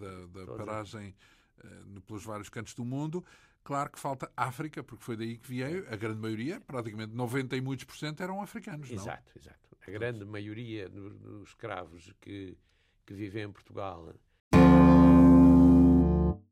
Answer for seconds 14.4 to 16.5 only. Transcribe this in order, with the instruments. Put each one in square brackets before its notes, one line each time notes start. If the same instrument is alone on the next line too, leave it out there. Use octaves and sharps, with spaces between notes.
[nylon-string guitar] D2 F3 [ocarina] C4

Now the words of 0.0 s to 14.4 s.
Da, da paragem no- pelos vários cantos do mundo. Claro que falta África, porque foi daí que veio a grande maioria, praticamente 90 e muitos por cento eram africanos, não? Exato, exato. A grande maioria do- dos escravos que, que vivem em Portugal